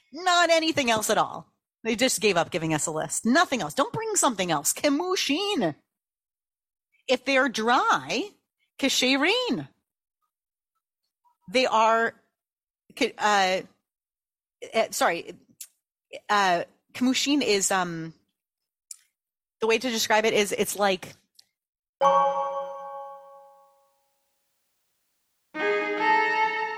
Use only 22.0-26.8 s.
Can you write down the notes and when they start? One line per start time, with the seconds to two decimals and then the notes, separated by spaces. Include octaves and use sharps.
22.01 C#5 G#5 A#5 C#6
25.54 D#4 G#4
25.97 A4 A#5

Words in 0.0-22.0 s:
Not anything else at all. They just gave up giving us a list. Nothing else. Don't bring something else. Kemushin. If they're dry, kesherin. They are, uh, uh, sorry, uh, kamushin is, um, the way to describe it is it's like